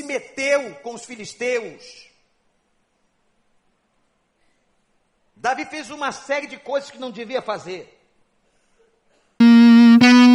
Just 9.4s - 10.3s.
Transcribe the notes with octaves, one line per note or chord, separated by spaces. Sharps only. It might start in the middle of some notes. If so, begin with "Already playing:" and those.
Already playing: A#3
B3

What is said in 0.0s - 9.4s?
meteu com os filisteus. Davi fez uma série de coisas que não devia fazer.